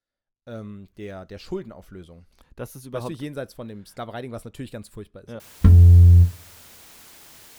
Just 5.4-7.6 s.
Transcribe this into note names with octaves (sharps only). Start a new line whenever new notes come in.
F2